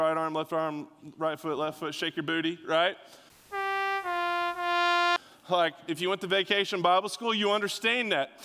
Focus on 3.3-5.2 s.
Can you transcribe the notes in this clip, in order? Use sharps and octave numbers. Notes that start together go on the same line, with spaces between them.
G4
F4
F4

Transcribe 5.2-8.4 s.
Like, if you went to vacation Bible school, you understand that.